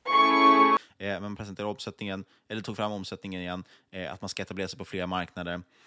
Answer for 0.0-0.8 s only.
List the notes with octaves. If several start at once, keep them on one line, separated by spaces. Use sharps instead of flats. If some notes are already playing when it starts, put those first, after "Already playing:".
A3 C#4 E4 G#4 C#6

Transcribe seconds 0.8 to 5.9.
eh, men presenterade omsättningen, eller tog fram omsättningen igen, eh, att man ska etablera sig på flera marknader.